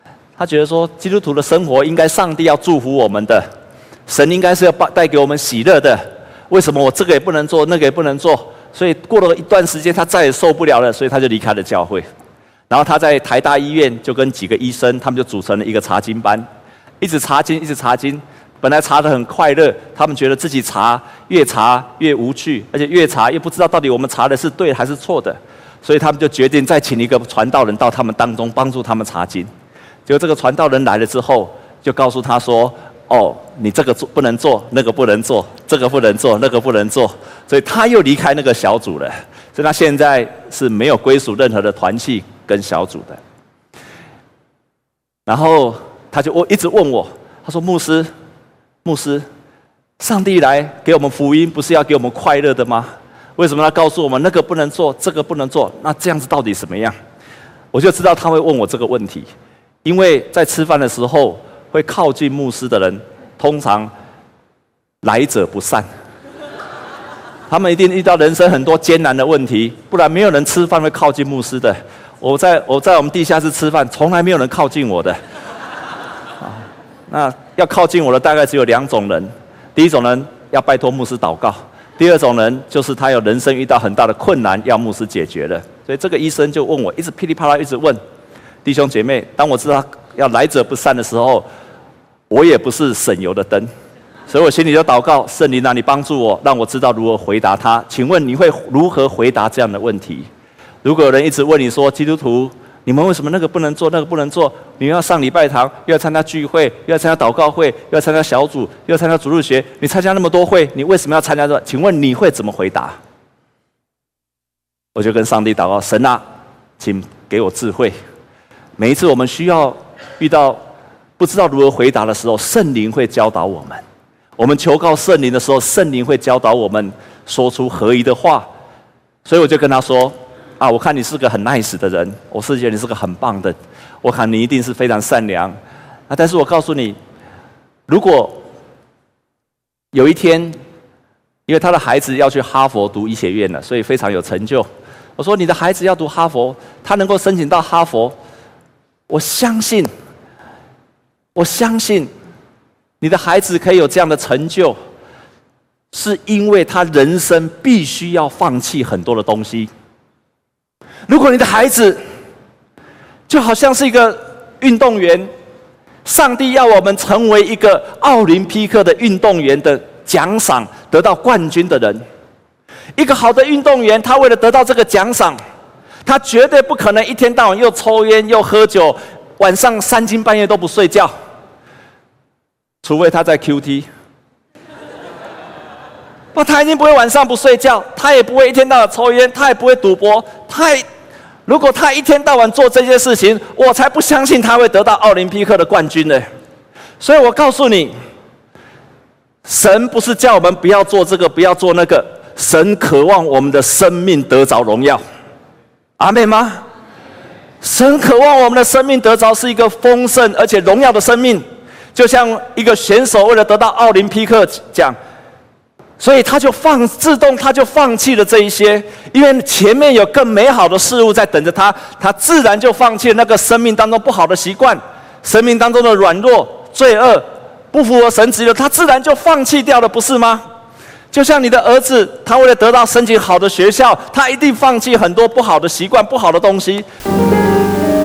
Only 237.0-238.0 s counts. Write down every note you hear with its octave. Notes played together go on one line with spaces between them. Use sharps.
G1 F2 D#3 G3 G4
A#4
G#4
G4
D4
D#4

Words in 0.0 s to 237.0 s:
他觉得说基督徒的生活应该上帝要祝福我们的，神应该是要带带给我们喜乐的。为什么我这个也不能做，那个也不能做？所以过了一段时间，他再也受不了了，所以他就离开了教会。然后他在台大医院就跟几个医生，他们就组成了一个查经班，一直查经，一直查经。本来查得很快乐，他们觉得自己查越查越无趣，而且越查越不知道到底我们查的是对还是错的，所以他们就决定再请一个传道人到他们当中帮助他们查经。结果这个传道人来了之后，就告诉他说：“哦，你这个做不能做，那个不能做，这个不能做，那个不能做。”所以他又离开那个小组了。所以他现在是没有归属任何的团契跟小组的。然后他就我一直问我，他说：“牧师。”牧师，上帝来给我们福音，不是要给我们快乐的吗？为什么他告诉我们那个不能做，这个不能做？那这样子到底什么样？我就知道他会问我这个问题，因为在吃饭的时候会靠近牧师的人，通常来者不善，他们一定遇到人生很多艰难的问题，不然没有人吃饭会靠近牧师的。我在我在我们地下室吃饭，从来没有人靠近我的。啊那要靠近我的大概只有两种人，第一种人要拜托牧师祷告，第二种人就是他有人生遇到很大的困难要牧师解决的。所以这个医生就问我，一直噼里啪啦一直问弟兄姐妹，当我知道要来者不善的时候，我也不是省油的灯，所以我心里就祷告，圣灵啊，你帮助我，让我知道如何回答他。请问你会如何回答这样的问题？如果有人一直问你说基督徒，你们为什么那个不能做，那个不能做？你们要上礼拜堂，又要参加聚会，又要参加祷告会，又要参加小组，又要参加主日学。你参加那么多会，你为什么要参加这？请问你会怎么回答？我就跟上帝祷告：神啊，请给我智慧。每一次我们需要遇到不知道如何回答的时候，圣灵会教导我们。我们求告圣灵的时候，圣灵会教导我们说出合宜的话。所以我就跟他说。啊，我看你是个很 nice 的人，我是觉得你是个很棒的，我看你一定是非常善良。啊，但是我告诉你，如果有一天，因为他的孩子要去哈佛读医学院了，所以非常有成就。我说你的孩子要读哈佛，他能够申请到哈佛，我相信，我相信你的孩子可以有这样的成就，是因为他人生必须要放弃很多的东西。如果你的孩子就好像是一个运动员，上帝要我们成为一个奥林匹克的运动员的奖赏，得到冠军的人。一个好的运动员，他为了得到这个奖赏，他绝对不可能一天到晚又抽烟又喝酒，晚上三更半夜都不睡觉，除非他在 QT。不，他一定不会晚上不睡觉，他也不会一天到晚抽烟，他也不会赌博，他。如果他一天到晚做这些事情，我才不相信他会得到奥林匹克的冠军呢。所以我告诉你，神不是叫我们不要做这个，不要做那个，神渴望我们的生命得着荣耀。阿妹吗？神渴望我们的生命得着是一个丰盛而且荣耀的生命，就像一个选手为了得到奥林匹克奖。所以他就放自动，他就放弃了这一些，因为前面有更美好的事物在等着他，他自然就放弃那个生命当中不好的习惯，生命当中的软弱、罪恶、不符合神旨的，他自然就放弃掉了，不是吗？就像你的儿子，他为了得到申请好的学校，他一定放弃很多不好的习惯、不好的东西，